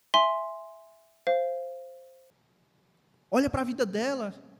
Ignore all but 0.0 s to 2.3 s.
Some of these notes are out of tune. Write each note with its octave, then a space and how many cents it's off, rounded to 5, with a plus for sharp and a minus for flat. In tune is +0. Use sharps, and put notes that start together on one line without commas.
E5 +0 G#5 +0 C6 +0
C5 +0 F5 -20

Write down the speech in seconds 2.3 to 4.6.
Olha para a vida dela,